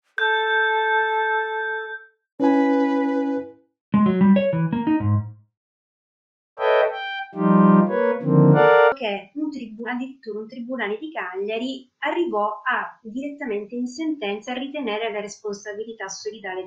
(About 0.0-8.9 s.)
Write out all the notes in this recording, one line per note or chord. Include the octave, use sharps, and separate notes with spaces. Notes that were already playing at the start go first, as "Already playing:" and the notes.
A4 G6
C#4 E4 B4 G#5
G#3
F#3
G3
C#5
E3
A#3
D#4
G#2
A4 B4 C#5 D#5 E5 G5
G5
F3 G3 D#4 F4 G4
A#3 B4 C#5
D3 D#3 F3 A#3 C4
A4 A#4 D5 F5 F#5